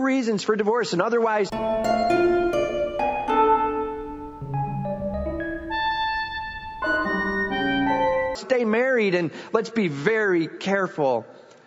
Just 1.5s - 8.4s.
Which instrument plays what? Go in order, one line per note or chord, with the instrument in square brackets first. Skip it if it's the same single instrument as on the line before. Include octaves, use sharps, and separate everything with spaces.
[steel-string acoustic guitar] A3
F5
F4
D5
[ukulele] G#5
D4 A4
[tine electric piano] C#3
G#5
G3
D5
C#2
D#5
E4
G#6
[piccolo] A5
[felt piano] D#4 D#5 C6 [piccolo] F#6
[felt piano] G3 [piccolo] A#6
[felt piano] C#3 [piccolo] G5
[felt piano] C5 A5 [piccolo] B6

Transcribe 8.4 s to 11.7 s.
stay married and let's be very careful